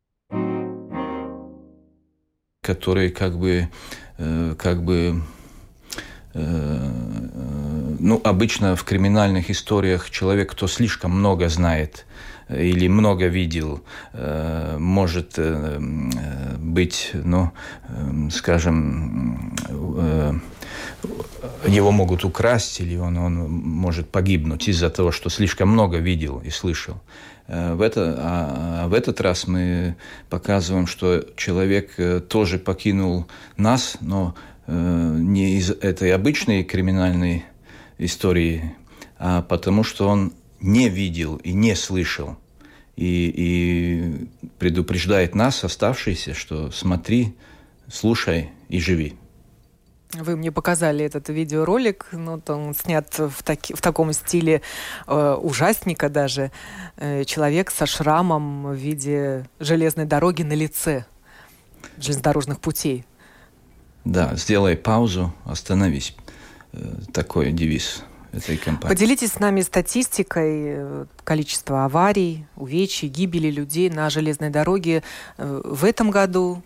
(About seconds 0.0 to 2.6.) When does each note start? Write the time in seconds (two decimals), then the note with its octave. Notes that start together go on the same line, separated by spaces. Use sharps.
0.31 A2 F#3 C4 D#4 F#4
0.90 D#2 D#3 F#3 C4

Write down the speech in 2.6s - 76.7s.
который как бы, э, как бы ну, обычно в криминальных историях человек, кто слишком много знает или много видел, может быть, ну, скажем, его могут украсть, или он, он может погибнуть из-за того, что слишком много видел и слышал. Э, в, это, а, а в этот раз мы показываем, что человек э, тоже покинул нас, но э, не из этой обычной криминальной истории, а потому что он не видел и не слышал. И, и предупреждает нас, оставшиеся, что смотри, слушай и живи. Вы мне показали этот видеоролик, ну, он снят в, таки, в таком стиле э, ужасника даже. Э, человек со шрамом в виде железной дороги на лице, железнодорожных путей. Да, сделай паузу, остановись. Э, такой девиз этой компании. Поделитесь с нами статистикой э, количества аварий, увечий, гибели людей на железной дороге э, в этом году